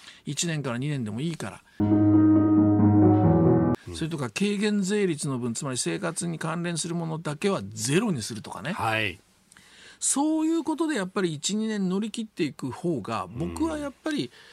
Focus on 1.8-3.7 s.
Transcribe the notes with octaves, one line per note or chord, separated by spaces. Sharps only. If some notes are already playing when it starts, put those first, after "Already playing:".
Already playing: G#2
D#4
D#4
D#4
G#2
G#2
F#3
E2
B2